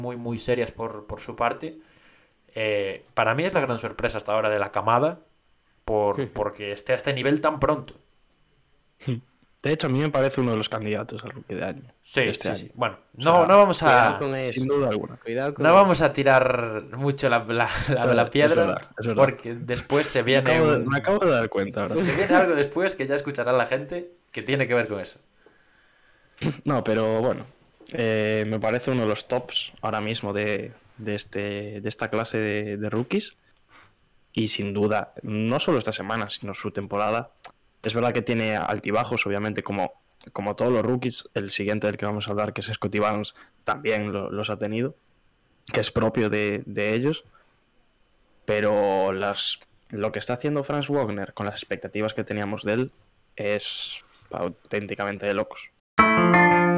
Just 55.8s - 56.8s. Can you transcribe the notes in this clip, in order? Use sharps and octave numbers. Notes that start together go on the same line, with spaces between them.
A3 E4
F3
D4 F4
F3